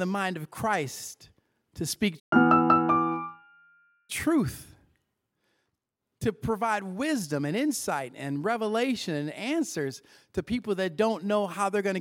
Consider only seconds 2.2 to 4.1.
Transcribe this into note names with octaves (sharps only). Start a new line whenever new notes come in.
E3 B3 F6
E6
E6
D6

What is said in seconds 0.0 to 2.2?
the mind of Christ to speak